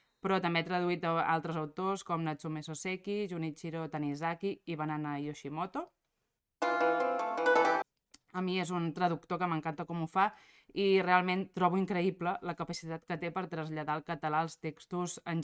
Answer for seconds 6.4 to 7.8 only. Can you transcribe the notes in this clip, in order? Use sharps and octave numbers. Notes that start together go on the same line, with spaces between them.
E3 F4
E3
C4
A3
E3
B4
E3 A4
G4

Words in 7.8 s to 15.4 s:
A mi és un traductor que m'encanta com ho fa i realment trobo increïble la capacitat que té per traslladar al català els textos en